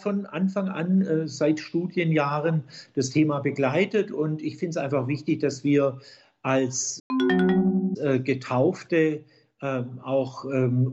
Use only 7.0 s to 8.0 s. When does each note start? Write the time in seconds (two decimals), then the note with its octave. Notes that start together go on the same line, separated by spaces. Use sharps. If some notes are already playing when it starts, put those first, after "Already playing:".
7.10 C4
7.20 F#4
7.30 F#3
7.39 F#4
7.49 G3